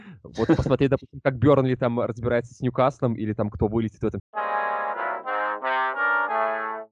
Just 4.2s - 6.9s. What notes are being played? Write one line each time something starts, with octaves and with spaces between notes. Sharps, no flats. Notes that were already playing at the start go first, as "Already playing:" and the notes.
G3 G#3 A#3 C4 C#4 G#4
C2 A#2 F#3 E4 F4 B4
G#2 C4
C3
G2 C#4 D4 A#4
A2 A3 G#4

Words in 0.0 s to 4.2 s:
Вот посмотреть, допустим, как Бернли там разбирается с Ньюкаслом, или там кто вылетит в этом